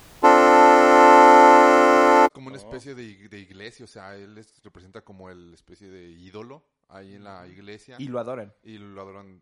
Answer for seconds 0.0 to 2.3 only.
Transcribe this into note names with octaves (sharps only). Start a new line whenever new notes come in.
C4 D4 F4 A4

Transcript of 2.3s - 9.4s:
como una No. especie de, ig- de iglesia, o sea, él es- representa como el especie de ídolo ahí en la iglesia. Y lo adoran. Y lo adoran